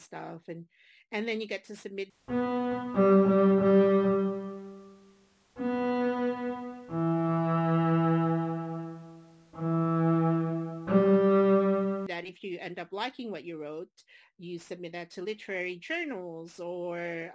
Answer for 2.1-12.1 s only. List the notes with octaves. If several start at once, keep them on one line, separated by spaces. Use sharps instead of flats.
B3
G3
G3
G3
B3
E3
E3
G3